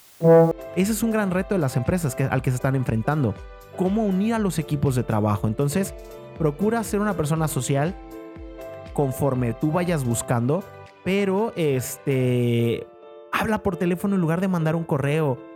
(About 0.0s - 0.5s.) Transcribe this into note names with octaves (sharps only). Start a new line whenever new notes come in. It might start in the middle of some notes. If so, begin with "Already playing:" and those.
E3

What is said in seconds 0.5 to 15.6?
ese es un gran reto de las empresas que, al que se están enfrentando, cómo unir a los equipos de trabajo. Entonces procura ser una persona social conforme tú vayas buscando, pero este, habla por teléfono en lugar de mandar un correo,